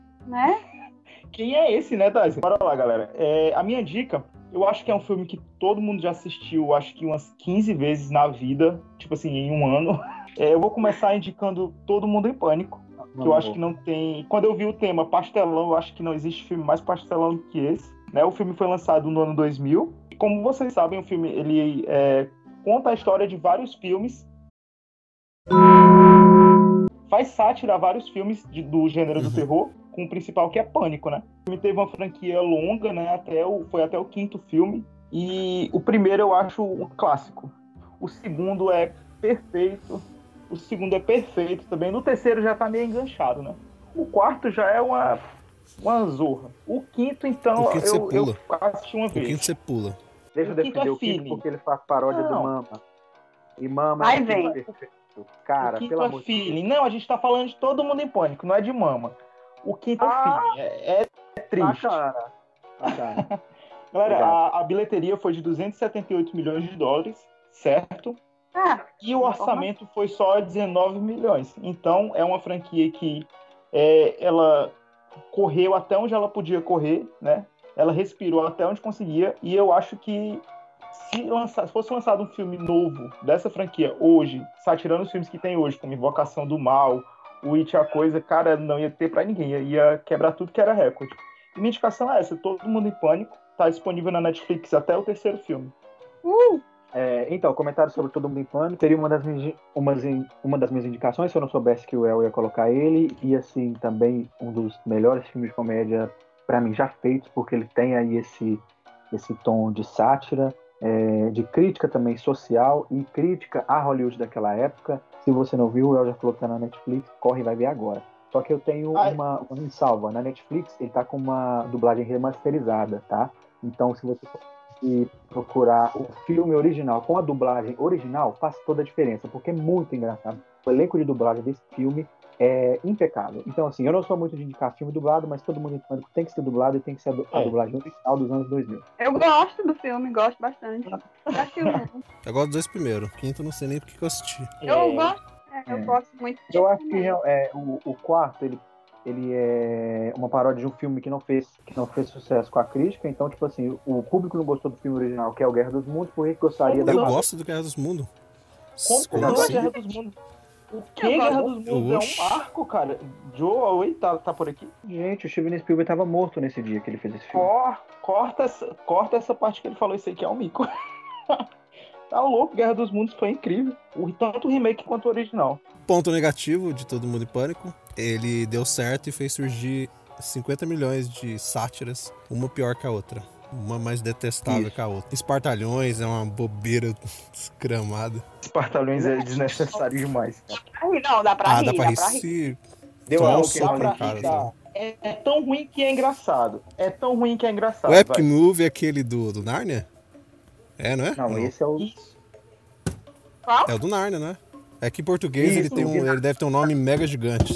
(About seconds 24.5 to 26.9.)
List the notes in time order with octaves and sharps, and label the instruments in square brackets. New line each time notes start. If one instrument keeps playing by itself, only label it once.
[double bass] F3 G#3 [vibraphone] F#4 B5 E6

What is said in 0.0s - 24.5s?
né? Quem é esse, né, Dazi? Bora lá, galera. É, a minha dica eu acho que é um filme que todo mundo já assistiu, acho que umas 15 vezes na vida, tipo assim, em um ano. É, eu vou começar indicando Todo Mundo em Pânico, que eu acho que não tem. Quando eu vi o tema pastelão, eu acho que não existe filme mais pastelão do que esse. Né? O filme foi lançado no ano 2000. E como vocês sabem, o filme ele é, conta a história de vários filmes,